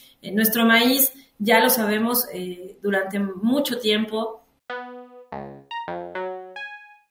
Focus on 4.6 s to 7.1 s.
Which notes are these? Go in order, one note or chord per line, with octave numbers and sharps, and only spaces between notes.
B3
C#2
A#5
F2
F#3
G#5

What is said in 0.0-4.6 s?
Eh, nuestro maíz, ya lo sabemos, eh, durante mucho tiempo,